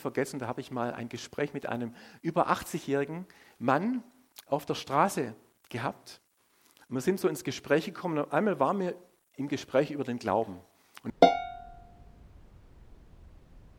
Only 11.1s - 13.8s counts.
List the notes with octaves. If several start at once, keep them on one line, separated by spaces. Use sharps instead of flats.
F5 F#5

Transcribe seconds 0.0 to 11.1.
vergessen. Da habe ich mal ein Gespräch mit einem über 80-jährigen Mann auf der Straße gehabt. Und wir sind so ins Gespräch gekommen. Und einmal waren wir im Gespräch über den Glauben. Und